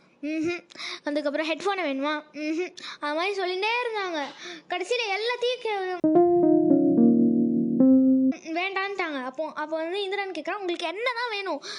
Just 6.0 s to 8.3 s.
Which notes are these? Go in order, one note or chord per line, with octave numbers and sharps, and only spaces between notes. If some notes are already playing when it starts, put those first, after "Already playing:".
D#4
F4
D#4
C#4
A#3
C4